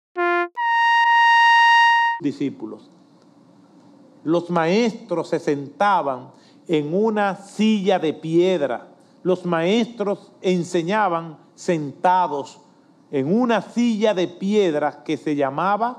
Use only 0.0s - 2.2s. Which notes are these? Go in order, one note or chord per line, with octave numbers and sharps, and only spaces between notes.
F4
A#5
A#5